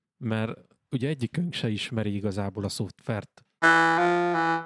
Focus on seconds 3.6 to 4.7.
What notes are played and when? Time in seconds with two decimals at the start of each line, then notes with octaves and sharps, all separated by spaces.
3.63 E3
3.98 F3
4.35 E3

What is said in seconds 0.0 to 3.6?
mert ugye egyikünk se ismeri igazából a szoftvert